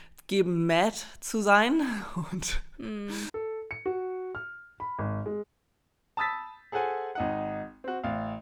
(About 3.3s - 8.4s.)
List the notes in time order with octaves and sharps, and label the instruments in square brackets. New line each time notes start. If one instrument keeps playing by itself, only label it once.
[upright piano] A4
C#7
F#4
F6
B5
G#1
G#3
[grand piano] A5 B5 D#6 E6 A6 B6
G#4 A4 C5 F#5 G#5
G#1 D#4 F#5
C4 F#4
A1 F5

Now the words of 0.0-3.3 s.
geben, mad zu sein. Und mm.